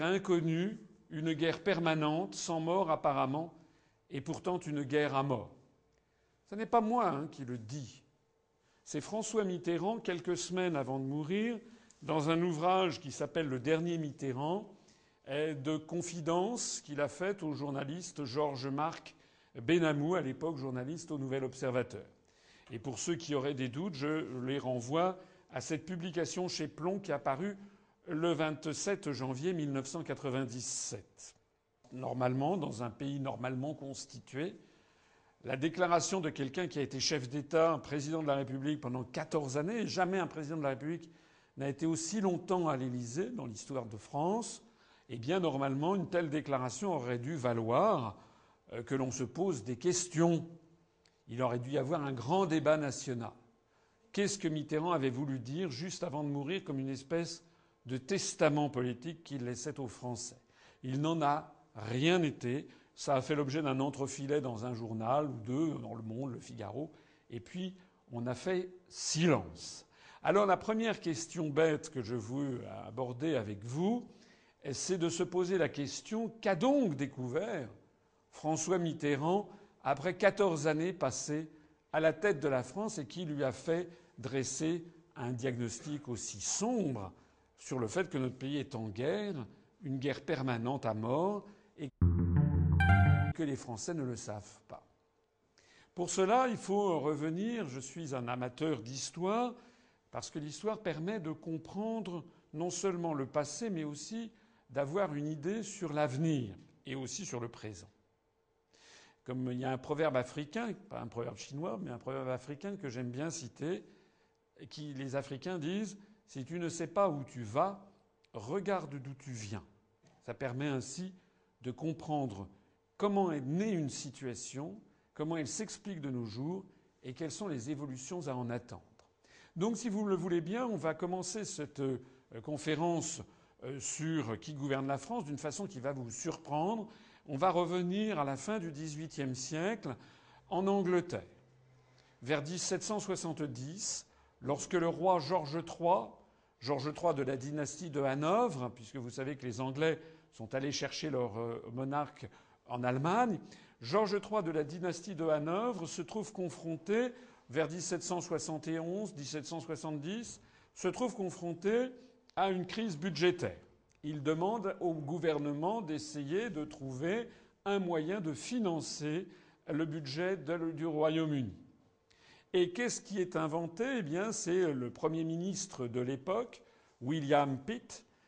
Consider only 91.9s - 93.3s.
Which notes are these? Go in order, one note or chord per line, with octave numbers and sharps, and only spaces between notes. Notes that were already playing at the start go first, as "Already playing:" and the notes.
F2
F2
D3
F2
F2
G5
G2 F5
D3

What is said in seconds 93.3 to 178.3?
que les Français ne le savent pas. Pour cela, il faut revenir, je suis un amateur d'histoire, parce que l'histoire permet de comprendre non seulement le passé, mais aussi d'avoir une idée sur l'avenir et aussi sur le présent. Comme il y a un proverbe africain, pas un proverbe chinois, mais un proverbe africain que j'aime bien citer, qui les Africains disent si tu ne sais pas où tu vas, regarde d'où tu viens. Ça permet ainsi de comprendre comment est née une situation, comment elle s'explique de nos jours et quelles sont les évolutions à en attendre. Donc, si vous le voulez bien, on va commencer cette euh, conférence sur qui gouverne la France d'une façon qui va vous surprendre. On va revenir à la fin du XVIIIe siècle en Angleterre, vers 1770, lorsque le roi George III, George III de la dynastie de Hanovre, puisque vous savez que les Anglais sont allés chercher leur euh, monarque en Allemagne, George III de la dynastie de Hanovre se trouve confronté vers 1771-1770, se trouve confronté à une crise budgétaire. Il demande au gouvernement d'essayer de trouver un moyen de financer le budget du Royaume-Uni. Et qu'est-ce qui est inventé? Eh bien, c'est le Premier ministre de l'époque, William Pitt,